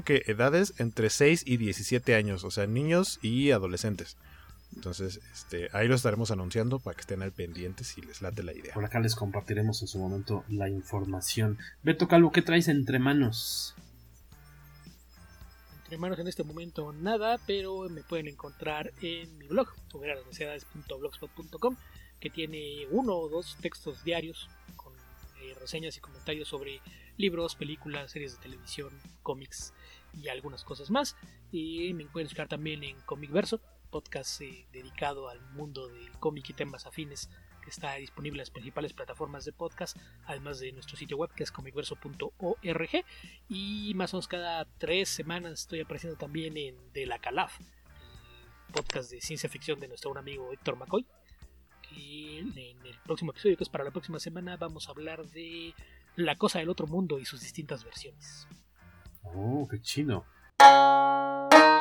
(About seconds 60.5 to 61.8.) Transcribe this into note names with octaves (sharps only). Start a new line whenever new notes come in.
C#3 C#4
D#3 D#4